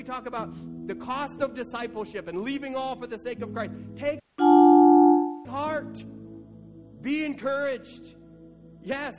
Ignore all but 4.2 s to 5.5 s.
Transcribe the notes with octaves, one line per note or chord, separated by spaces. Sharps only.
D4 F4 F#5 G#5 A5